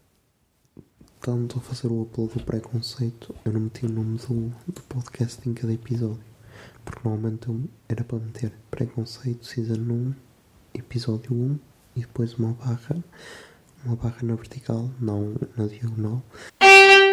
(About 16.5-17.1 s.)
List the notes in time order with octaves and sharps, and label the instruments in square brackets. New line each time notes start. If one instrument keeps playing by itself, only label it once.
[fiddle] G4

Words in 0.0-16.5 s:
Tanto a fazer o upload do preconceito, eu não meti o nome do, do podcast em cada episódio. Porque normalmente eu era para meter preconceito season 1, episódio 1 e depois uma barra, uma barra na vertical, não na diagonal,